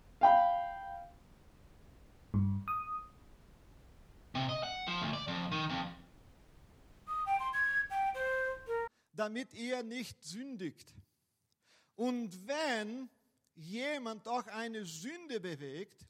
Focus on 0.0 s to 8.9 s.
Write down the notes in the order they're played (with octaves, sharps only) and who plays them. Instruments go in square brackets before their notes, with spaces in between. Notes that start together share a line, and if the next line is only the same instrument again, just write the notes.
[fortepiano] F5 G5 B5
[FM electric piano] G2
D#6
[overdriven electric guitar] C3
D#5
F#5
F3
D2
D5
F2
D#3
F2
[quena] D#6
G5
C6
G#6
G5
C5
A#4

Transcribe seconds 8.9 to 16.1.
damit ihr nicht sündigt. Und wenn jemand doch eine Sünde bewegt